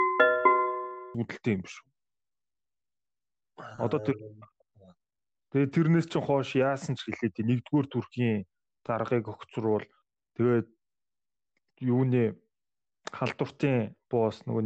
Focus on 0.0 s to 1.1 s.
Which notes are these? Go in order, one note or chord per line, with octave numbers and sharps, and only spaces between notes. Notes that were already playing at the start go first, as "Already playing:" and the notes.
Already playing: F#4
B4 D#5
F#4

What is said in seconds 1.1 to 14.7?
үүдэлтэй юм биш үү? Одоо тэр тэгээ тэрнээс ч хоош яасан ч хэлээд нэгдүгээр төрхийн даргаыг огцруул тэгээд юуны халдвартын боос нөгөө